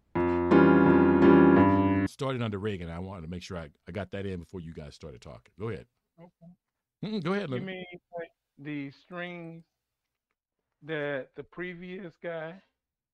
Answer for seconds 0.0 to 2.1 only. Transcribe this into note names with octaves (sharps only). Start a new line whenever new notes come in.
F2
E3 G3 C#4 F4
F2
E3 G3 C#4 F4
G2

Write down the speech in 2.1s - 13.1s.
Started under Reagan. I wanted to make sure I, I got that in before you guys started talking. Go ahead. Okay. Mm, go ahead, You mean like the strings that the previous guy